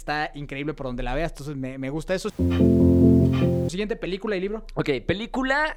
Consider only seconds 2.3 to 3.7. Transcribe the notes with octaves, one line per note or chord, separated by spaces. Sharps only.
F2
C3 F3 A3
F2
C3 F3 A3
C3
F3 C4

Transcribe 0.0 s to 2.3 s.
Está increíble por donde la veas. Entonces me, me gusta eso.